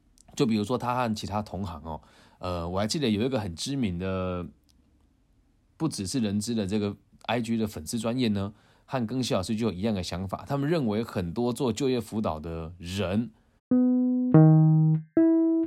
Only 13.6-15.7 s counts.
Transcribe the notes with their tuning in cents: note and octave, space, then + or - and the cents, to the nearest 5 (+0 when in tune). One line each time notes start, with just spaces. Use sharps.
B3 +25
D#3 +15
E4 -15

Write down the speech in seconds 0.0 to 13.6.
就比如说他和其他同行哦，呃，我还记得有一个很知名的，不只是人知的这个 IG 的粉丝专业呢。和庚希老师就有一样的想法，他们认为很多做就业辅导的人